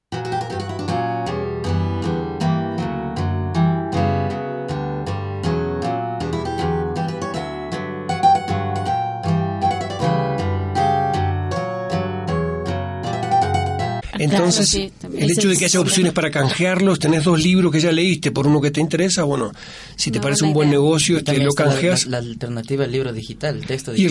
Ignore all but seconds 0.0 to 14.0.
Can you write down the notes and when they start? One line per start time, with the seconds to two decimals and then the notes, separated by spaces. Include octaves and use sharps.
0.12 A#2 F#3 F#4
0.25 F#4
0.32 G4
0.41 A#4
0.50 G2 F#3 G4
0.60 F#4
0.69 E4
0.79 D4
0.88 A#2 F#3 C#4
1.26 E2 B2 G3
1.64 F#2 E3 G3 B3
2.02 E2 D3 G3
2.40 G2 E3 G3 A#3
2.78 D2 C#3 F#3
3.16 F#2 D3 F#3
3.54 F#2 E3 G3
3.92 F#2 C#3 G3 B3
4.30 D2 C#3 F#3
4.68 D2 D3 G3
5.06 G2 D3 G3
5.43 E2 B2 F#3 C#4
5.82 A#2 F#3
6.20 E2 B2 G3 D4
6.33 E4
6.45 G4
6.58 E2 D3 F#3
6.96 G2 E3 G3 G4
7.08 B4
7.22 C#5
7.34 D2 D3 F#3 E5
7.72 G2 D3 F#3
8.09 G2 F#3 F#5
8.23 G5
8.35 F#5
8.48 G2 D3 F#3
8.76 F#5
8.85 A#2 F#3 G5
9.23 G2 E3 G3
9.61 G2 G5
9.65 F#3
9.71 F#5
9.81 E5
9.90 D5
9.99 D2 C#3 E3 G3 B4
10.38 F#2 D3 G3
10.75 F#2 C#3 G3 G4
11.13 F#2 D3 F#3
11.51 A#2 F#3 C#5
11.90 G2 D3 F#3
12.27 E2 B2 F#3 C#5
12.66 F#2 C#3 F#3
13.03 A#2 G3 D5
13.13 E5
13.23 F#5
13.31 G5
13.41 F#2 C#3 F#5
13.54 F#5
13.66 F#5
13.79 A#2 G3 E5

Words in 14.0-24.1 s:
Entonces, sí, también. el hecho de que haya opciones para canjearlos, tenés dos libros que ya leíste por uno que te interesa, bueno, si te parece un buen idea. negocio, Y este, lo la- canjeas. La, la alternativa al libro digital, el texto Y digital.